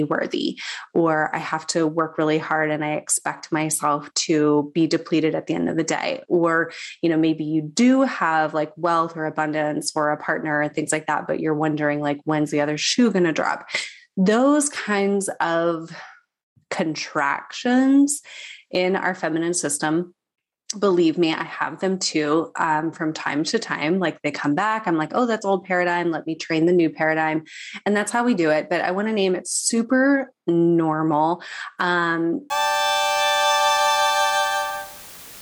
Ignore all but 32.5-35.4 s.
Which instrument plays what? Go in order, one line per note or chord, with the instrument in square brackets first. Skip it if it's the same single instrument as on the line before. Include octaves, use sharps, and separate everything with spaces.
[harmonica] D5 G5 A5